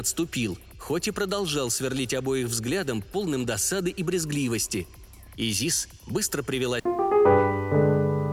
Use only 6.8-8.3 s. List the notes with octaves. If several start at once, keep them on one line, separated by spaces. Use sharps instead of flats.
F4
G4
G#4
G2 G4 B4
D3 G#3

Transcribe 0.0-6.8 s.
отступил, хоть и продолжал сверлить обоих взглядом, полным досады и брезгливости. Изис быстро привела